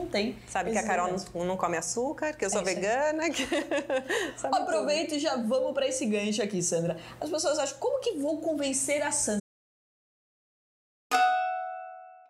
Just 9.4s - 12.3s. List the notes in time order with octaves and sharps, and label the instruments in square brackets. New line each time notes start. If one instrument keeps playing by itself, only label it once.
[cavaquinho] E5 F#5 D#6